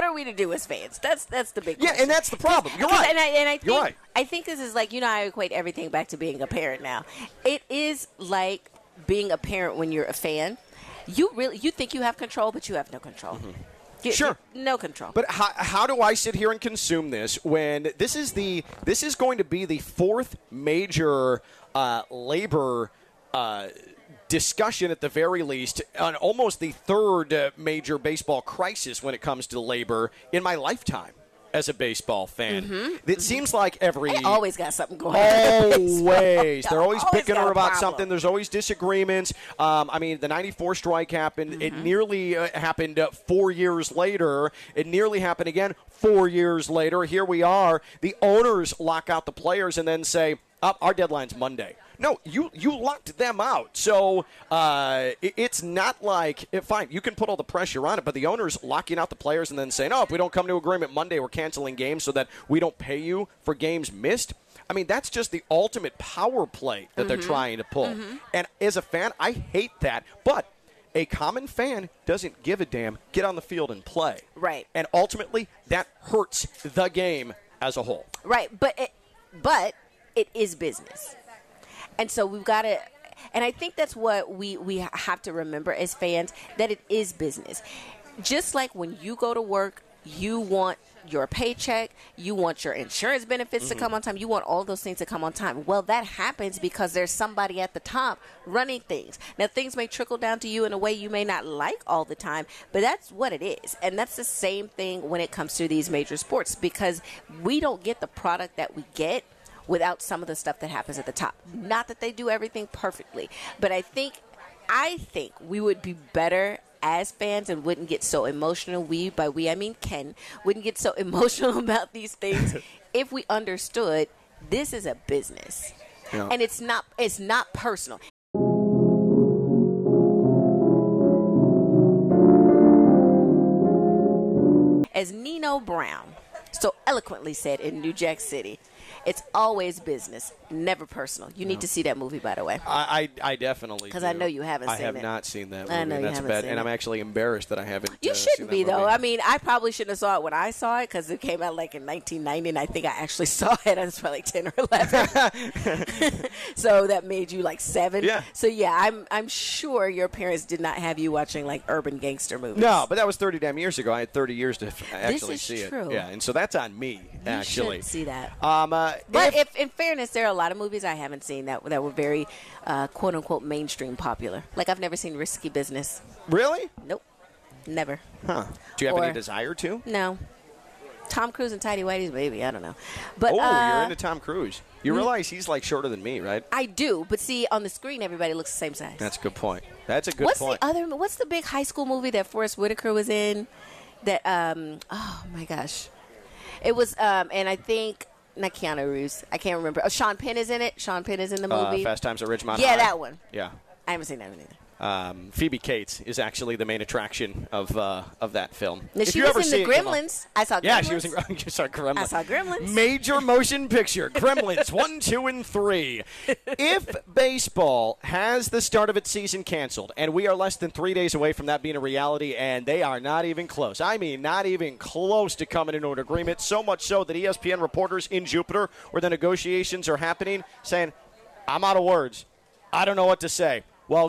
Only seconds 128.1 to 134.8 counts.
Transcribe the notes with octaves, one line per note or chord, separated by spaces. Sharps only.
C3 F3 G#3
C3 F3 G#3
C#3 F#3 A#3
C#3 F#3 A#3
C3 F3 G#3 C#4 F4
C3 F3 G#3 C#4 F4
F3 G#3 C#4 E4
F3 G#3 C#4 E4
C3 D#3 F#3
C3 D#3 F#3
F#3 A3 D4 F4
F#3 A3 D4 F4
D#3 G3 C4 F4
D#3 G3 C4 F4
F3 G#3 C#4 F4
F3 G#3 C#4 F4
C#3 F#3 B3 D4 F4